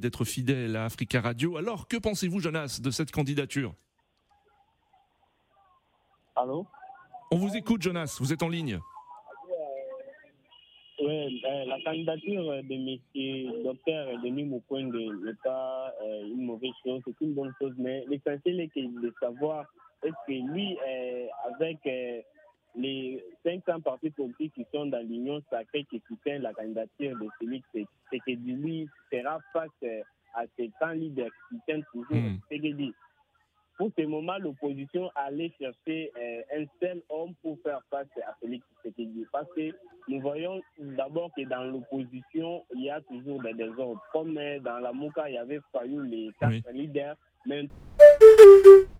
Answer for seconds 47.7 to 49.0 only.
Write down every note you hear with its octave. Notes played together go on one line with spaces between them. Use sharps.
D5
A4
A4
G4
G4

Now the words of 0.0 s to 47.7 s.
d'être fidèle à Africa Radio. Alors, que pensez-vous Jonas de cette candidature? Allô? On vous écoute Jonas, vous êtes en ligne. Oui, la candidature de M. Docteur Denis Mukwege n'est pas une mauvaise chose, c'est une bonne chose, mais l'essentiel est de savoir est-ce que lui, euh, avec euh, les 500 partis politiques qui sont dans l'Union sacrée qui soutiennent la candidature de Félix lui sera face euh, à ces 100 leaders qui soutiennent toujours mmh. dit. Pour ce moment, l'opposition allait chercher un seul homme pour faire face à Félix Tshisekedi. Parce que nous voyons d'abord que dans l'opposition, il y a toujours des désordres. Comme dans la Mouka, il y avait Fayou, les quatre leaders mais